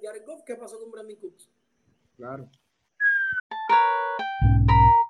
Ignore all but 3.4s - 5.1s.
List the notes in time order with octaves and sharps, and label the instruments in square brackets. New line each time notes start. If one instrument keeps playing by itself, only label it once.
[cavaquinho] A5
A#4 B4 C#5
G5
[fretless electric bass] B1 G#2 C#4
[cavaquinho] A#4 A#5 B5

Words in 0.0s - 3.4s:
Jared Goff, ¿qué pasó con Brandon Cooks? Claro.